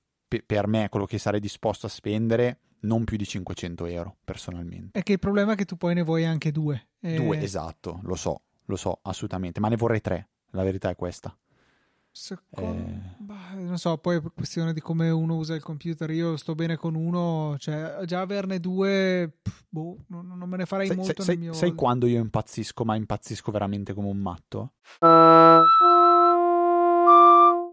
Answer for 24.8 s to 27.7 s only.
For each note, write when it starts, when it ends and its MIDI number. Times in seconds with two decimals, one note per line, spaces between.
25.03 25.59 52
25.03 26.32 88
25.83 27.67 65
27.07 27.49 86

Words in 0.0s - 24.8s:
pe- per me quello che sarei disposto a spendere non più di 500 euro personalmente. È che il problema è che tu poi ne vuoi anche due. E... Due, esatto, lo so, lo so assolutamente, ma ne vorrei tre, la verità è questa. Secondo, eh... bah, non so, poi è questione di come uno usa il computer. Io sto bene con uno, cioè già averne due, pff, boh, non, non, me ne farei sai, molto sai, nel mio. Sai quando io impazzisco, ma impazzisco veramente come un matto?